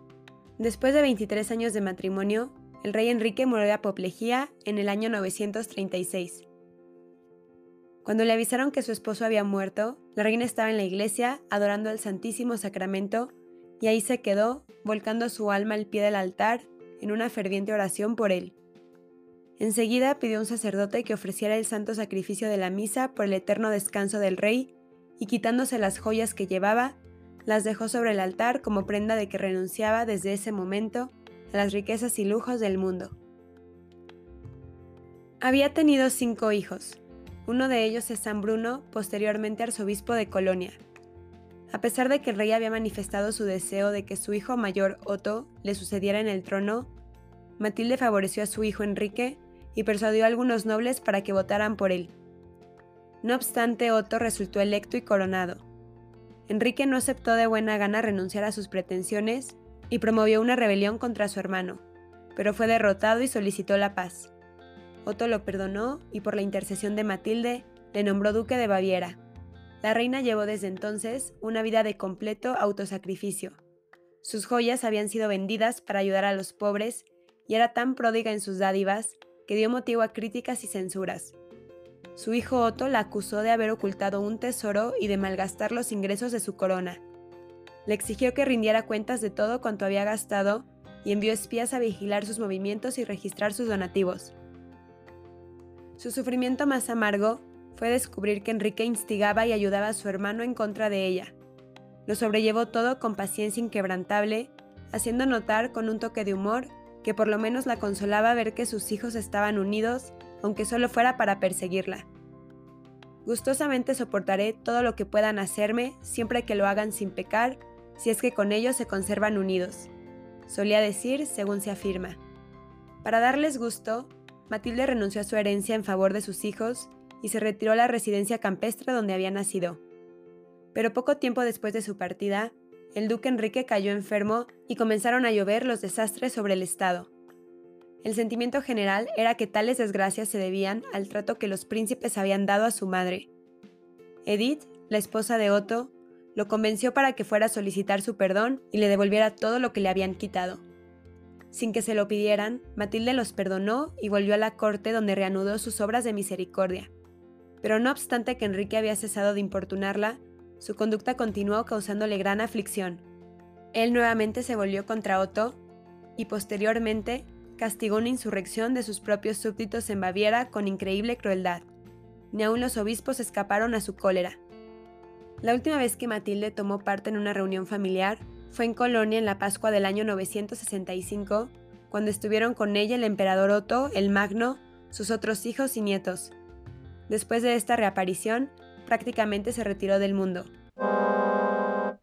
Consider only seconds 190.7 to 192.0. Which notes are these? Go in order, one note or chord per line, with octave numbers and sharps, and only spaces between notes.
G3 G#3 B3 C5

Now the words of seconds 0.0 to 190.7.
Después de 23 años de matrimonio, el rey Enrique murió de apoplejía en el año 936. Cuando le avisaron que su esposo había muerto, la reina estaba en la iglesia adorando el Santísimo Sacramento y ahí se quedó, volcando su alma al pie del altar en una ferviente oración por él. Enseguida pidió a un sacerdote que ofreciera el santo sacrificio de la misa por el eterno descanso del rey y quitándose las joyas que llevaba, las dejó sobre el altar como prenda de que renunciaba desde ese momento a las riquezas y lujos del mundo. Había tenido cinco hijos, uno de ellos es San Bruno, posteriormente arzobispo de Colonia. A pesar de que el rey había manifestado su deseo de que su hijo mayor Otto le sucediera en el trono, Matilde favoreció a su hijo Enrique y persuadió a algunos nobles para que votaran por él. No obstante, Otto resultó electo y coronado. Enrique no aceptó de buena gana renunciar a sus pretensiones y promovió una rebelión contra su hermano, pero fue derrotado y solicitó la paz. Otto lo perdonó y por la intercesión de Matilde le nombró duque de Baviera. La reina llevó desde entonces una vida de completo autosacrificio. Sus joyas habían sido vendidas para ayudar a los pobres y era tan pródiga en sus dádivas que dio motivo a críticas y censuras. Su hijo Otto la acusó de haber ocultado un tesoro y de malgastar los ingresos de su corona. Le exigió que rindiera cuentas de todo cuanto había gastado y envió espías a vigilar sus movimientos y registrar sus donativos. Su sufrimiento más amargo fue descubrir que Enrique instigaba y ayudaba a su hermano en contra de ella. Lo sobrellevó todo con paciencia inquebrantable, haciendo notar con un toque de humor que por lo menos la consolaba ver que sus hijos estaban unidos, aunque solo fuera para perseguirla. Gustosamente soportaré todo lo que puedan hacerme, siempre que lo hagan sin pecar, si es que con ellos se conservan unidos, solía decir según se afirma. Para darles gusto, Matilde renunció a su herencia en favor de sus hijos y se retiró a la residencia campestre donde había nacido. Pero poco tiempo después de su partida, el duque Enrique cayó enfermo y comenzaron a llover los desastres sobre el Estado. El sentimiento general era que tales desgracias se debían al trato que los príncipes habían dado a su madre. Edith, la esposa de Otto, lo convenció para que fuera a solicitar su perdón y le devolviera todo lo que le habían quitado. Sin que se lo pidieran, Matilde los perdonó y volvió a la corte donde reanudó sus obras de misericordia. Pero no obstante que Enrique había cesado de importunarla, su conducta continuó causándole gran aflicción. Él nuevamente se volvió contra Otto y posteriormente castigó una insurrección de sus propios súbditos en Baviera con increíble crueldad. Ni aun los obispos escaparon a su cólera. La última vez que Matilde tomó parte en una reunión familiar fue en Colonia en la Pascua del año 965, cuando estuvieron con ella el emperador Otto el Magno, sus otros hijos y nietos. Después de esta reaparición, prácticamente se retiró del mundo,